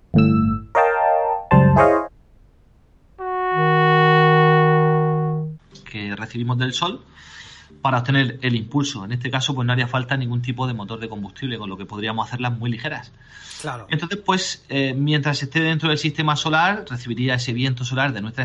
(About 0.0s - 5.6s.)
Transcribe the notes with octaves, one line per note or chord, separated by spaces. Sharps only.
G1 A2 E6
A#4 C#5 D#5 F5 G5 A5
C#2 F#2 G3 C5 A5
E4 G#4 C5 C#5 D#5 F5
F#4
D#3